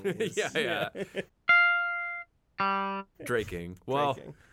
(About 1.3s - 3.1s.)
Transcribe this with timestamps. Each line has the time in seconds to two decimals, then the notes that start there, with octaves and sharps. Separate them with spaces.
1.49 F5
2.60 G3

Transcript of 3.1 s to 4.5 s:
Draking. Well, Draking.